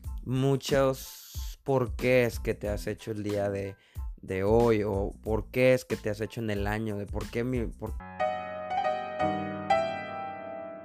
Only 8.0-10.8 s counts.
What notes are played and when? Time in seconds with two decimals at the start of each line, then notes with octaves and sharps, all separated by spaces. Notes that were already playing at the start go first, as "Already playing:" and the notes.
Already playing: F#2
8.20 D#5 F#5
8.70 F#5
8.77 G5
8.84 D#5 F#5
9.19 G2 D#3 G3 D#5 F#5
9.70 E5 G5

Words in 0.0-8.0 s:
muchos por qué es que te has hecho el día de, hoy o por qué es que te has hecho en el año, de mi, por,